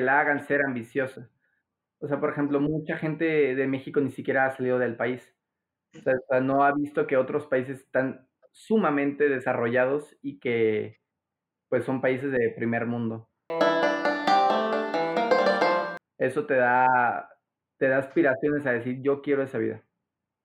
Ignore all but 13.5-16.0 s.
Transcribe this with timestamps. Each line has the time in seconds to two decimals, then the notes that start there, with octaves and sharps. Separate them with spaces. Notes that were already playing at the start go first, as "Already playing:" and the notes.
Already playing: E3
13.61 D4 E4
13.83 D4
14.05 D4
14.27 C4 G4
14.50 A3
14.73 D4
14.94 E3
15.17 A#3 A#4
15.31 C5
15.38 G3
15.46 D5
15.61 F3 C5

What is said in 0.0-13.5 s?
la hagan ser ambiciosa. O sea, por ejemplo, mucha gente de México ni siquiera ha salido del país. O sea, no ha visto que otros países están sumamente desarrollados y que pues son países de primer mundo.